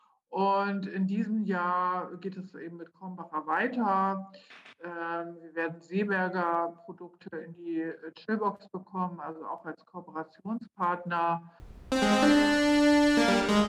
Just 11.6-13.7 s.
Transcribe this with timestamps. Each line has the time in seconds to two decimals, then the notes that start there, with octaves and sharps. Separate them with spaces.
11.92 C4
12.02 G#3
12.12 C4
12.23 D4
13.17 A#3
13.28 G3
13.49 G#3